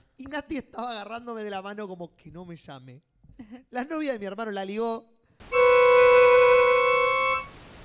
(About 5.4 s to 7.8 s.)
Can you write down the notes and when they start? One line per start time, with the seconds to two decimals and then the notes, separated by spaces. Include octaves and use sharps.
5.52 B4 C5 C#6 E6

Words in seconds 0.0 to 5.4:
Y Nati estaba agarrándome de la mano como que no me llame. La novia de mi hermano la ligó.